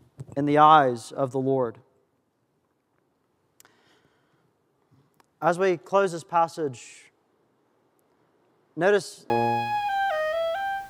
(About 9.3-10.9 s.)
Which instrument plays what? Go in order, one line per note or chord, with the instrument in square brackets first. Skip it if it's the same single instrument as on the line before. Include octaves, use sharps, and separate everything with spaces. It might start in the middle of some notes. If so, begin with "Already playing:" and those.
Already playing: [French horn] A#2 [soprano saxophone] G#5
[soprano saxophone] G5
D#5
E5
G5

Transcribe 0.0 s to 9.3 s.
in the eyes of the Lord. As we close this passage, notice